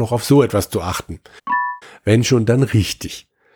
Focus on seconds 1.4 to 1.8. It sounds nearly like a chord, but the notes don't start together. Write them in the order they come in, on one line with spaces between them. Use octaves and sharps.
C#6 B5 A6